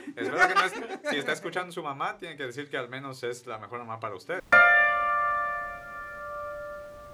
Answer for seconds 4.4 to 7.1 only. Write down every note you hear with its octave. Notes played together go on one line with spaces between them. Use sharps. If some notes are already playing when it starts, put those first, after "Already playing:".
D5 F5